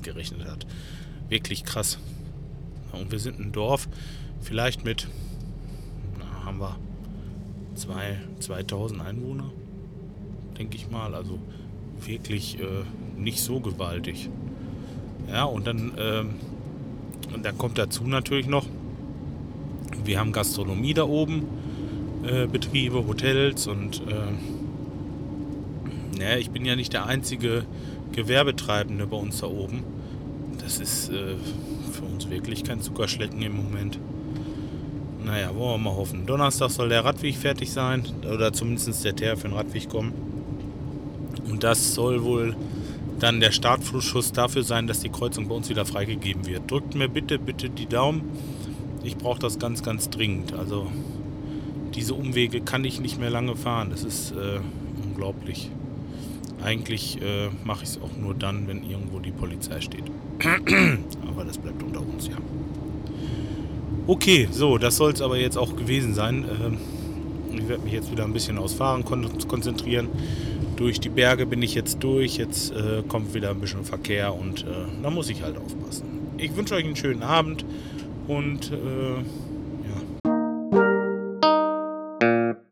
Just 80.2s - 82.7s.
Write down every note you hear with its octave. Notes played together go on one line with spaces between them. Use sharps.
A#3 D#4
G3 G4 A#4
D#4
A#2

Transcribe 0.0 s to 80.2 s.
gerechnet hat. Wirklich krass. Und wir sind ein Dorf, vielleicht mit, na, haben wir zwei, 2000 Einwohner, denke ich mal. Also wirklich äh, nicht so gewaltig. Ja, und dann, äh, und da kommt dazu natürlich noch, wir haben Gastronomie da oben, äh, Betriebe, Hotels und äh, naja, ich bin ja nicht der einzige Gewerbetreibende bei uns da oben. Das ist äh, für uns wirklich kein Zuckerschlecken im Moment. Naja, wollen wir mal hoffen. Donnerstag soll der Radweg fertig sein. Oder zumindest der Teer für den Radweg kommen. Und das soll wohl dann der Startflussschuss dafür sein, dass die Kreuzung bei uns wieder freigegeben wird. Drückt mir bitte, bitte die Daumen. Ich brauche das ganz, ganz dringend. Also diese Umwege kann ich nicht mehr lange fahren. Das ist äh, unglaublich. Eigentlich äh, mache ich es auch nur dann, wenn irgendwo die Polizei steht. Aber das bleibt unter uns, ja. Okay, so, das soll es aber jetzt auch gewesen sein. Ähm, ich werde mich jetzt wieder ein bisschen aufs Fahren kon konzentrieren. Durch die Berge bin ich jetzt durch. Jetzt äh, kommt wieder ein bisschen Verkehr und äh, da muss ich halt aufpassen. Ich wünsche euch einen schönen Abend und äh, ja,